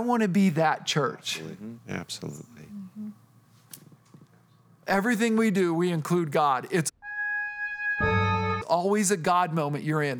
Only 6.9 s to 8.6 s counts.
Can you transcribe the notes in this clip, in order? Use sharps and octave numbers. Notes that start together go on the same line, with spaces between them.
G#5
G2 F#3 G3 A4 D#6